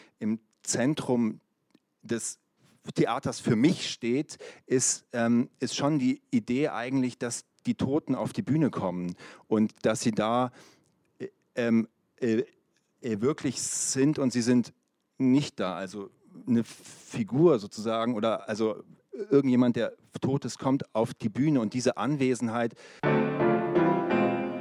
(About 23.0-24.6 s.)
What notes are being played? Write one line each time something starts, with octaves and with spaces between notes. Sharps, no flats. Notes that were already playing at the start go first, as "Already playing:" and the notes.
D3 F#3 A3 C4
C#3 F3 A3 D4 F4
E3 G3 C4 F4
B2 G#3 C4 F4